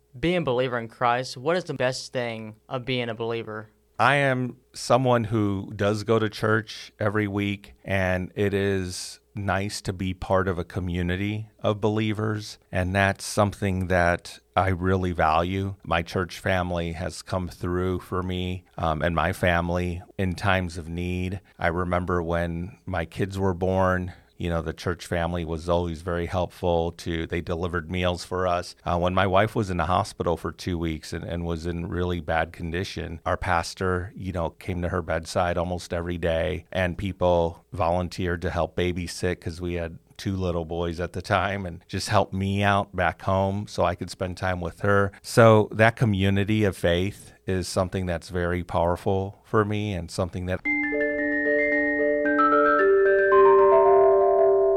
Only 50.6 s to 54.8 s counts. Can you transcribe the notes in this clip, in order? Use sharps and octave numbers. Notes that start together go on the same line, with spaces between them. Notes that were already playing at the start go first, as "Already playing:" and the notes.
D4 C7
A6
A4 D5
A6
D4 A#6
A#6
A4 D5 A#6
C7
D4 A#6
A4 D5
D4 G6
E6
A4 D5 F6
G6
G4 A6
D5 G6
G6
G4 C6
A#5
D5 A#5
E5
G4 F5
E5
D5
F5
G4 E5